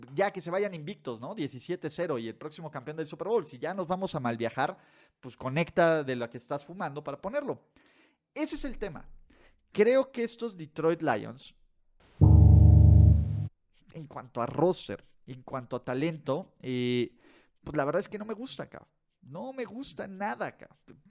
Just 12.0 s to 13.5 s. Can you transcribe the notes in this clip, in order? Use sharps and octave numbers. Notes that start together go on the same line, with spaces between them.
D#2 G#2 D3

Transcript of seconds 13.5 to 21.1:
en cuanto a roster, en cuanto a talento, eh, pues la verdad es que no me gusta acá. No me gusta nada acá